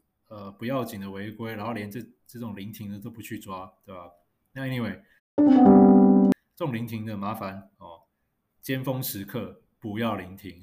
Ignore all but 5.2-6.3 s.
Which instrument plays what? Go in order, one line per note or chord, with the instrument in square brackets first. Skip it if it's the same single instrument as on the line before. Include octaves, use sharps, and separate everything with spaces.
[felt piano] D4
C4
B3
G3